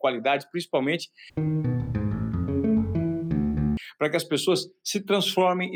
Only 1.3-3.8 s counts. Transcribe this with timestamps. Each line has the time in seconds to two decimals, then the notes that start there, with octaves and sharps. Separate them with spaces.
1.37 D#3
1.64 B2
1.80 D1
1.95 G#2
2.11 A1
2.33 F2
2.48 C#3
2.64 A3
2.77 F#1
2.95 E3
3.31 D2
3.57 D2